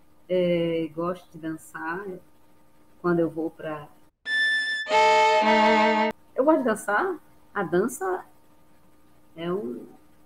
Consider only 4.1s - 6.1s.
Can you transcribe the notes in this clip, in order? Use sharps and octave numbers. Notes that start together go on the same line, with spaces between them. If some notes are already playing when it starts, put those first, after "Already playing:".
A6
A4 D#5
A3 D#4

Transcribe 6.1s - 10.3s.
Eu gosto de dançar, a dança é um,